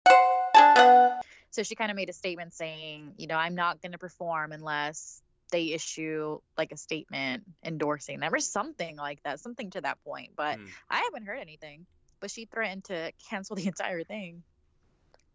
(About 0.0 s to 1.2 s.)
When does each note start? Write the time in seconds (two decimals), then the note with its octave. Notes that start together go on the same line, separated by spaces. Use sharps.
0.06 C5 F#5
0.54 D4 G#4 A5
0.76 B3 D4 F#5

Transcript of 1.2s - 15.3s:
So she kind of made a statement saying, you know, I'm not going to perform unless they issue like a statement endorsing them or something like that, something to that point. But mm. I haven't heard anything but she threatened to cancel the entire thing.